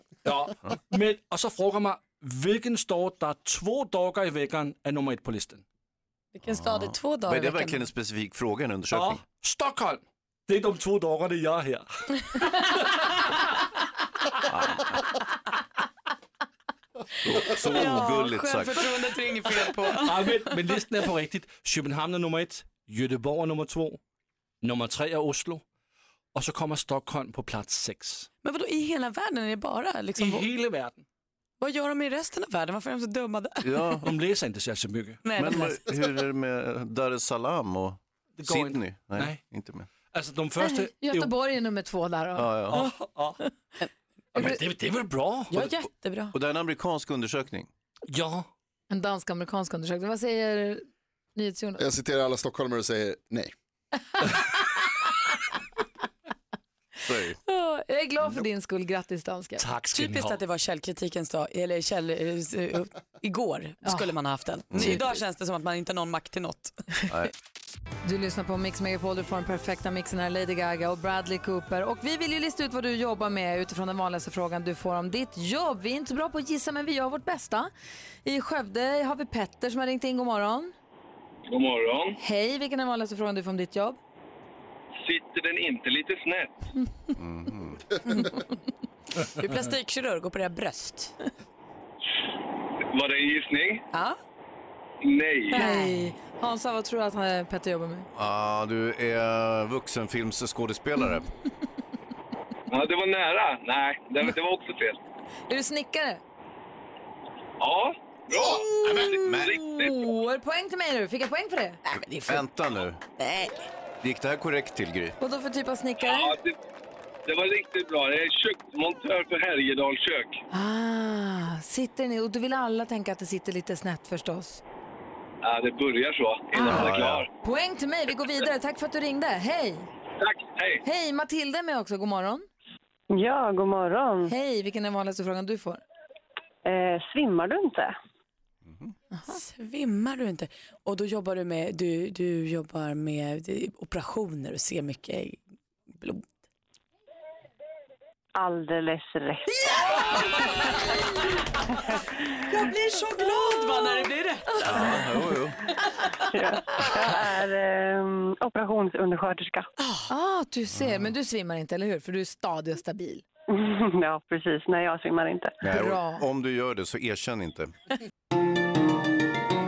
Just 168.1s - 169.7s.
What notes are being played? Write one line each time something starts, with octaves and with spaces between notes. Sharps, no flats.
F3
D5
D#3
D5
D5
A#4
F5
F#3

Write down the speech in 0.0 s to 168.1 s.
Ja. Men, och så frågar man vilken stad där två dagar i veckan är nummer ett på listan. Vilken stad är två dagar Men i är det veckan? verkligen en specifik fråga, en undersökning? Ja, Stockholm. Det är de två dagarna jag är här. Så ogulligt sagt. Självförtroendet ringer fel på. Ja, men, men listan är på riktigt. Köpenhamn är nummer ett, Göteborg är nummer två, nummer tre är Oslo och så kommer Stockholm på plats sex. Men vadå, i hela världen är det bara liksom, I hela världen. Vad gör de i resten av världen? Varför är de så dumma där? Ja. De läser inte särskilt mycket. Nej, Men hur är det med Dar es Salaam och Det går Sydney? inte. Nej, Nej. inte med. Alltså de första... Göteborg är nummer två där. då. Ja, ja. Ja, ja. Ja, men det, det är väl bra? Ja, jättebra. Och det är en amerikansk undersökning. Ja. En dansk-amerikansk undersökning. Vad säger NyhetsJonas? Jag citerar alla stockholmare och säger nej. Ja, Jag är glad för din skull. Grattis dansken. Tack ska ni Typiskt ha. att det var källkritikens dag, eller käll, eh, eh, igår skulle man ha haft den. Mm. Idag känns det som att man inte har någon makt till något. Nej. Du lyssnar på Mix Megapol, du får den perfekta mixen här, Lady Gaga och Bradley Cooper. Och vi vill ju lista ut vad du jobbar med utifrån den vanligaste frågan du får om ditt jobb. Vi är inte så bra på att gissa men vi gör vårt bästa. I Skövde har vi Petter som har ringt in, god morgon. God morgon. Hej, vilken är den vanligaste frågan du får om ditt jobb? Sitter den inte lite snett? Du är plastikkirurg och opererar bröst. Var det en gissning? Ja. Nej. Nej. Hansa, vad tror du att han, Petter jobbar med? Ja, du är vuxenfilmsskådespelare. Ja, det var nära. Nej, det, det var också fel. Är du snickare? Ja. Bra! Men. Oh, är det poäng till mig nu? Fick jag poäng för det? vänta nu. Nej. Gick det här korrekt till Gry? Vad då för typ av snickare? Ja, det, det var riktigt bra. Jag är köksmontör för Härjedals kök. Ah, sitter ni och då vill alla tänka att det sitter lite snett förstås. Ja, det börjar så innan man är klar. Poäng till mig, vi går vidare. Tack för att du ringde. Hej! Tack, hej! Hej, Matilda är med också. God morgon. Ja, god morgon. Hej, vilken är vanligaste frågan du får? Eh, svimmar du inte? Svimmar du inte? Och då jobbar du med, du, du jobbar med operationer och ser mycket blod. Alldeles rätt. Jag blir så glad va, när det blir rätt. jo, jo. Jag är eh, operationsundersköterska. Ah, du ser. Men du svimmar inte, eller hur? För du är stadig och stabil. ja, precis. Nej, jag svimmar inte. Nej, Bra. om du gör det så erkänn inte.